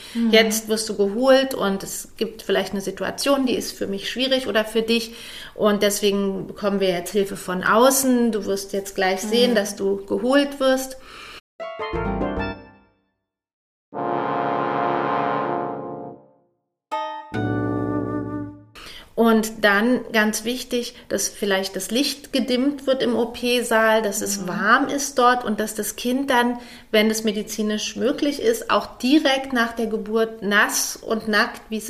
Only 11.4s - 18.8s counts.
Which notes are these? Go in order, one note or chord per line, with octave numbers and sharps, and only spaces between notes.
E5 F5 C#6
A4 D#5 C6
G#1 E3 F4 A4 A#4
G3 C4 E4
D4 F#4 C5
G2 C3 G3 A#4 A5
C#2 A#2 D3 F3
D#4 D#5 A5
B1 A2 D4 F#5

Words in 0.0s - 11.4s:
Mhm. Jetzt wirst du geholt und es gibt vielleicht eine Situation, die ist für mich schwierig oder für dich und deswegen bekommen wir jetzt Hilfe von außen. Du wirst jetzt gleich sehen, mhm. dass du geholt wirst.